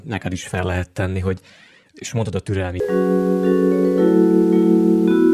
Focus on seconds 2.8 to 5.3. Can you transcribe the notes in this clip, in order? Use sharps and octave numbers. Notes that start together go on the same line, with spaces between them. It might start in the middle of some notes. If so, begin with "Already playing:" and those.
Already playing: G#4 B4
F#3 C#4 F#4
F#3 C#4 F#4 A4
C#5
B4
F#3 A3 E4 F#4 A4
F#3 A3 E4
B3 E4 F#4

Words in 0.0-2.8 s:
neked is fel lehet tenni, hogy és mondod a türelmi